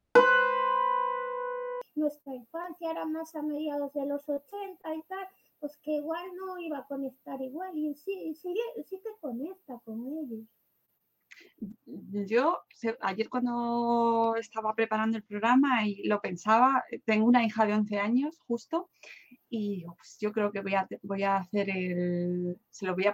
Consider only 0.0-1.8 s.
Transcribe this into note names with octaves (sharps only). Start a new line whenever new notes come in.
B4 C5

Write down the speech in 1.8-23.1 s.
nuestra infancia era más a mediados de los 80 y tal, pues que igual no iba a conectar igual y sí, sí, sí que conecta con ellos. Yo ayer cuando estaba preparando el programa y lo pensaba, tengo una hija de 11 años justo y pues, yo creo que voy a, voy a hacer el, se lo voy a